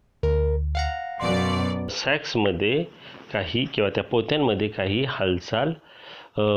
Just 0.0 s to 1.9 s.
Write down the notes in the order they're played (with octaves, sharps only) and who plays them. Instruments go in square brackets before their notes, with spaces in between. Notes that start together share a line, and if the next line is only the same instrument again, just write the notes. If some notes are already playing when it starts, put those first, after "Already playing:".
[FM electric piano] D2 [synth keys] A#4
[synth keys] F5 F#5 A#5
[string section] F#2 B2 D5 [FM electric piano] C6